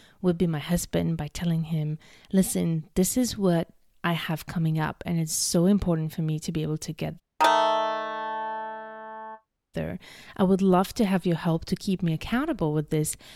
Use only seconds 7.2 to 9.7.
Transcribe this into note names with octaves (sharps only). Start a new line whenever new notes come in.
D#3 A3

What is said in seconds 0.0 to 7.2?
would be my husband by telling him listen this is what I have coming up, and it's so important for me to be able to get